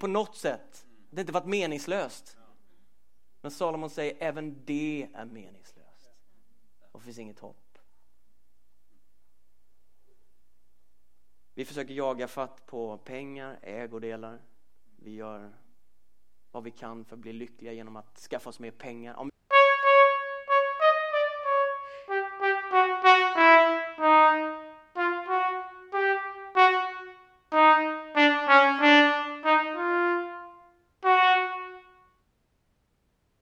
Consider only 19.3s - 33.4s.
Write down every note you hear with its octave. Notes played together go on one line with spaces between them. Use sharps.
C#5
C#5
C#5
D#5
D5
C#5
G4
G4
F#4
F#4
E4
D#4
F4
F#4
G4
F#4
D#4
D4
C#4
D4
D#4
F4
F#4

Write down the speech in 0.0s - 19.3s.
på något sätt. Det har inte varit meningslöst. Men Salomon säger, även det är meningslöst. Och det finns inget hopp. Vi försöker jaga fatt på pengar, ägodelar. Vi gör vad vi kan för att bli lyckliga genom att skaffa oss mer pengar. Om